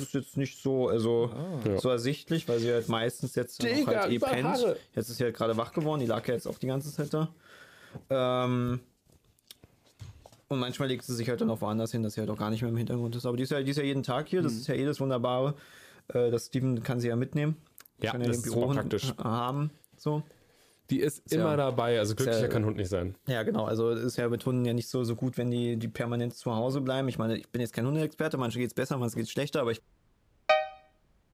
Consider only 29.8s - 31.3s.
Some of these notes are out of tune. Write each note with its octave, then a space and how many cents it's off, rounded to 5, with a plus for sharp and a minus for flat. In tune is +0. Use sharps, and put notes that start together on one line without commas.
D#5 +0 G5 -40